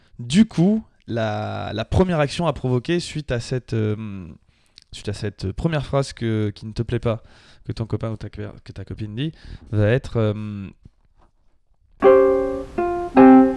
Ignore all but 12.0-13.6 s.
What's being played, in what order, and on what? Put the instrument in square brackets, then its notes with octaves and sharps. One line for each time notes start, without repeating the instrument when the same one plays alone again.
[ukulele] C#4 G4 C5
F4
[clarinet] C4 [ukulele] G4 C5 G#5